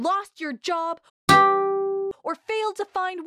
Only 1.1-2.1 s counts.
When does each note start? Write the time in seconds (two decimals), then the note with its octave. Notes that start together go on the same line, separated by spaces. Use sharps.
1.29 G4